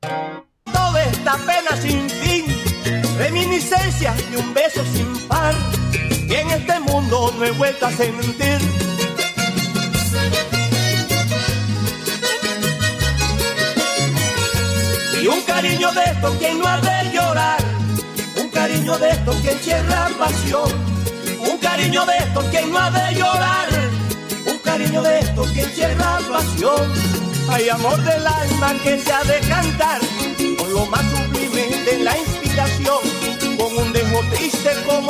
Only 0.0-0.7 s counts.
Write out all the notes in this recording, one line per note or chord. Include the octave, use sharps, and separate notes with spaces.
D#3 F3 C#4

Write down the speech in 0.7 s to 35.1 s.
toda esta pena sin fin, reminiscencias de un beso sin par. Y en este mundo no he vuelto a sentir. Y un cariño de esto quien no ha de llorar, cariño de esto que encierra pasión, un cariño de esto quien no ha de llorar, un cariño de esto que encierra pasión. Hay amor del alma que se ha de cantar con lo más sublime de la inspiración, con un dejo triste como